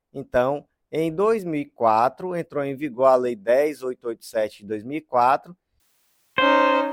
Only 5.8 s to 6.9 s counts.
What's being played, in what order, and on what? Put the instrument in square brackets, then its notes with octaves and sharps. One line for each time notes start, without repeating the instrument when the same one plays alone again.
[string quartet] C#4 D#4 [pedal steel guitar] C5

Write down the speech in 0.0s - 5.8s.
Então, em 2004, entrou em vigor a Lei 10887 de 2004